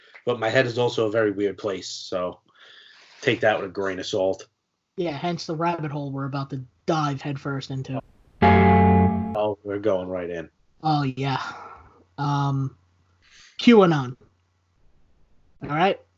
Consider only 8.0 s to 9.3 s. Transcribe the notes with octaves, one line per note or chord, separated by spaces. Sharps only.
F#2 A3 G4 F5 G#5